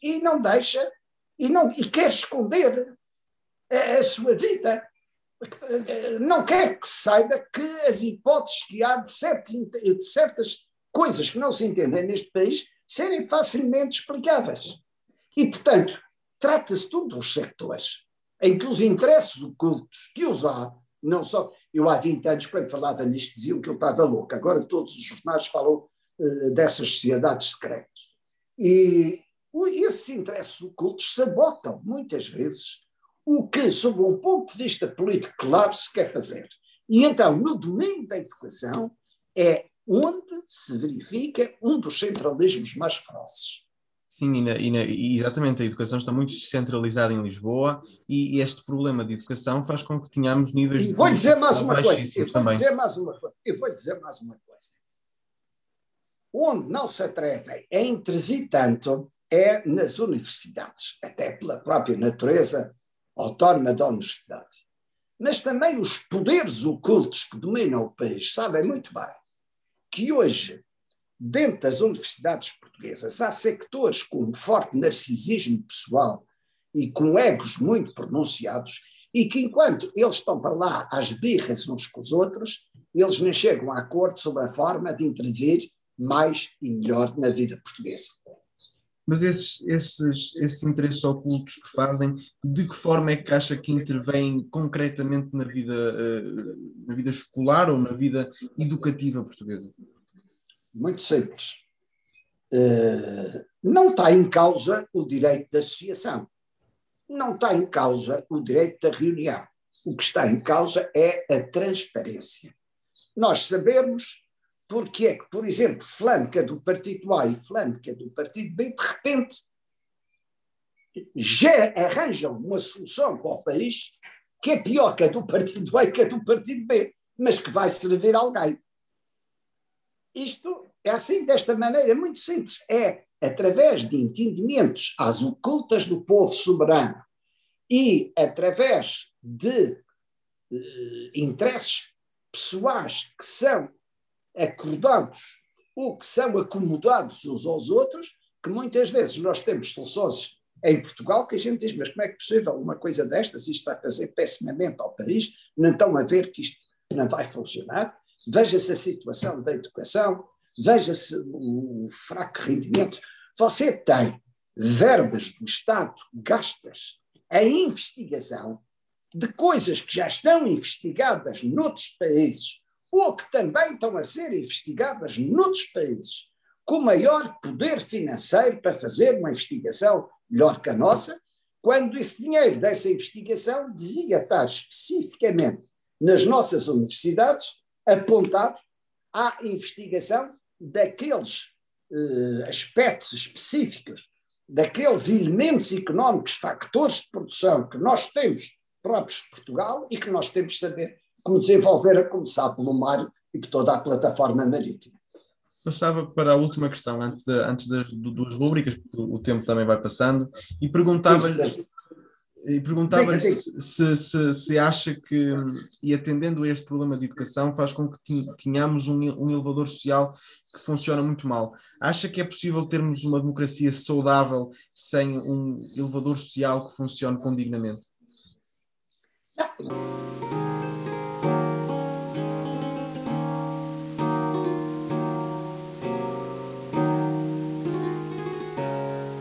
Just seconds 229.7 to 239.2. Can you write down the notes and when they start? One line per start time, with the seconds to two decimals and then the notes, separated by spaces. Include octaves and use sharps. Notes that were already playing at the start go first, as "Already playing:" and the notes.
Already playing: C3 F#3 A#3 D#4 F4
230.22 A#4
230.31 D#3 G#3 G#4
230.62 C5
230.86 G#4
230.92 A#4
231.22 D#3 F#3 A#3 A#4
231.69 C#4
232.14 D#3 G#3 C#4
232.45 C#4
232.53 C4
232.61 C#4
232.76 C4
232.95 C4
233.06 D#3 A#3 C#4
233.98 D#3 F#3 A#3 D#4
234.34 F#4
234.44 F4
234.90 D#3 F#3 A#3
235.82 C3 F#3 A#3
236.73 D#3 F#3 A#3 D#4
237.65 D#3 G#3 F4
237.74 F#4
237.83 F4
238.11 F#4
238.18 G#4
238.26 F#4
238.33 G#4
238.40 F#4
238.57 C#3 G#3 A#4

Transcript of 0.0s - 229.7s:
e não deixa, e, não, e quer esconder a, a sua vida. Não quer que se saiba que as hipóteses que há de, certos, de certas coisas que não se entendem neste país serem facilmente explicáveis. E, portanto, trata-se de um dos sectores em que os interesses ocultos que os há, não só. Eu há 20 anos, quando falava nisto, diziam que eu estava louco. Agora todos os jornais falam uh, dessas sociedades secretas. E esses interesses ocultos sabotam, muitas vezes, o que, sob um ponto de vista político claro, se quer fazer. E então, no domínio da educação, é onde se verifica um dos centralismos mais ferozes. Sim, e, na, e, na, e, exatamente, a educação está muito centralizada em Lisboa e, e, este problema de educação faz com que tenhamos níveis e vou dizer mais uma coisa, eu vou também. dizer mais uma coisa, eu vou dizer mais uma coisa. Onde não se atrevem a intervir tanto é nas universidades, até pela própria natureza autónoma da universidade. Mas também os poderes ocultos que dominam o país sabem muito bem que hoje dentro das universidades portuguesas há sectores com forte narcisismo pessoal e com egos muito pronunciados e que enquanto eles estão para lá às birras uns com os outros, eles nem chegam a acordo sobre a forma de intervir mais e melhor na vida portuguesa. Mas esses, esses, esses interesses ocultos que fazem, de que forma é que acha que intervêm concretamente na vida, eh, na vida escolar ou na vida educativa portuguesa? Muito simples. Uh, não está em causa o direito da associação, não está em causa o direito da reunião. O que está em causa é a transparência. Nós sabemos porque é que, por exemplo, flanca do partido A e flanca do partido B, de repente, já arranjam uma solução para o país que é pior que a do partido A e que a do partido B, mas que vai servir a alguém. Isto é assim, desta maneira, muito simples. É através de entendimentos às ocultas do povo soberano e através de eh, interesses pessoais que são acordados ou que são acomodados uns aos outros, que muitas vezes nós temos soluções em Portugal que a gente diz, mas como é que é possível uma coisa destas, isto vai fazer pessimamente ao país, não estão a ver que isto não vai funcionar? Veja-se a situação da educação, veja-se o fraco rendimento. Você tem verbas do Estado gastas em investigação de coisas que já estão investigadas noutros países ou que também estão a ser investigadas noutros países com maior poder financeiro para fazer uma investigação melhor que a nossa, quando esse dinheiro dessa investigação devia estar especificamente nas nossas universidades apontado à investigação daqueles uh, aspectos específicos, daqueles elementos económicos, factores de produção que nós temos próprios de Portugal e que nós temos de saber como desenvolver, a começar pelo mar e por toda a plataforma marítima. Passava para a última questão, antes, de, antes das duas rubricas, porque o tempo também vai passando, e perguntava-lhe E perguntava-lhe se, se, se, se, acha que, e atendendo a este problema de educação, faz com que tenhamos um, um elevador social que funciona muito mal. Acha que é possível termos uma democracia saudável sem um elevador social que funcione condignamente? Não,